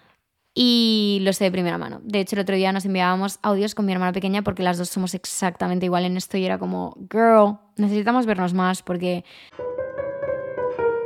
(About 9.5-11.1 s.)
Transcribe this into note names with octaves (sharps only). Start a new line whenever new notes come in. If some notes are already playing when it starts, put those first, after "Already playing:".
B4
C5
C#5
C#5
C5
B4
A#4